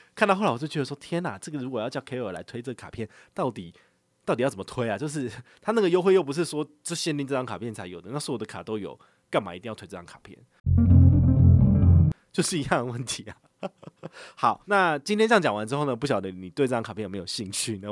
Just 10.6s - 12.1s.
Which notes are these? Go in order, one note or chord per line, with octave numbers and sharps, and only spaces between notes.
F1
A#3
F2 C3 C4
C4
F1 D4
A#3
C4
F2 C3
A3
F1 G3
D3
F2 C3
D#3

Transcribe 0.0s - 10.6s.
看到后来我就觉得说，天哪，这个如果要叫 Ko 来推这个卡片，到底？到底要怎么推啊？就是他那个优惠又不是说就限定这张卡片才有的，那所有的卡都有，干嘛一定要推这张卡片？